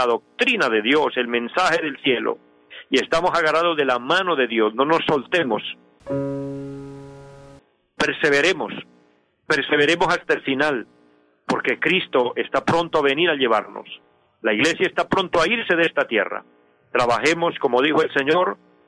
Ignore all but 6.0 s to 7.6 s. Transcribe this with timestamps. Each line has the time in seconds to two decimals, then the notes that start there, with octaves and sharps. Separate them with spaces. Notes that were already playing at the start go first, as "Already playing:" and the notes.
6.06 C#3 C#5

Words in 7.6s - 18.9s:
perseveremos, perseveremos hasta el final, porque Cristo está pronto a venir a llevarnos. La iglesia está pronto a irse de esta tierra. Trabajemos, como dijo el Señor,